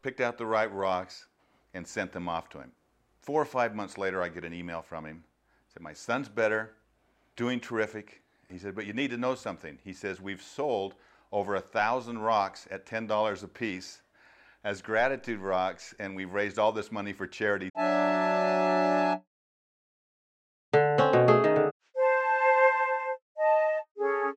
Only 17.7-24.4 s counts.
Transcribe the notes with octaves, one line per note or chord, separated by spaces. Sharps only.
F#3 D4 E5 G#5 A5
D3
C4 C#4
B2
A3 G#4
D#3
D3
C5 A5
D#5 A5
C#4 G#4 A4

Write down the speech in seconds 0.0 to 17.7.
picked out the right rocks, and sent them off to him. Four or five months later, I get an email from him. Said, My son's better, doing terrific. He said, But you need to know something. He says, We've sold over a thousand rocks at $10 a piece as gratitude rocks, and we've raised all this money for charity.